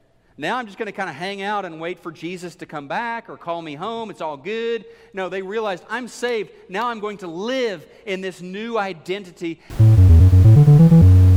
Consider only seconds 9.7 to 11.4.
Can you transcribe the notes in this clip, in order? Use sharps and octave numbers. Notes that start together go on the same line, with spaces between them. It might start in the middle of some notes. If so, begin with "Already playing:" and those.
A2
F#2
E2
F#2
F#2
A2
D3
D3
E3
E3
F#2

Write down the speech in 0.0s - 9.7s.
Now I'm just going to kind of hang out and wait for Jesus to come back or call me home. It's all good. No, they realized I'm saved. Now I'm going to live in this new identity.